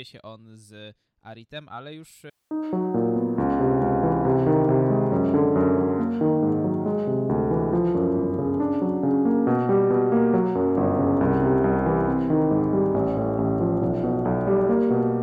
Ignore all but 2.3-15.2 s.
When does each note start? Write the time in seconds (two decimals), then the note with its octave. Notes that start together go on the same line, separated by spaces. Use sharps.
2.51 D#4
2.73 F#3
2.94 A#2
3.16 B3
3.38 C#2
3.60 C3
3.81 C#2
4.03 E3
4.25 C3
4.46 D#3
4.69 C3
4.90 G#3
5.12 F#2
5.34 D3
5.55 F#2
5.77 F#3
5.99 A#3
6.21 D#3
6.42 G#2
6.64 F#3
6.86 G#3
7.07 C3
7.29 D2
7.51 E3
7.73 F3
7.95 F#2
8.16 G1
8.38 C#3
8.60 D4
8.82 F#3
9.03 C#3
9.25 A#3
9.47 B2
9.69 G3
9.90 B2
10.12 A#3
10.34 F#3
10.55 F#2
10.77 G1
10.99 C#3
11.21 C2
11.42 C3
11.64 C2
11.86 E3
12.08 C4
12.30 D#3
12.51 G#2
12.73 G3
12.94 A1
13.17 A2
13.38 A1
13.60 F3
13.82 B1
14.04 B2
14.25 B1
14.47 G3
14.69 A#3
14.90 B2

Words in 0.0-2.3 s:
się on z Aritem, ale już